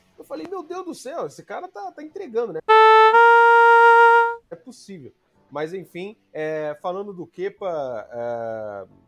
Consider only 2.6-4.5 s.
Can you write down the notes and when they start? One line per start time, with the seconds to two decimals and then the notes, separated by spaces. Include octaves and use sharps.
2.69 A4
3.14 A#4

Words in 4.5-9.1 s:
é possível. Mas enfim, é, falando do Kepa, é,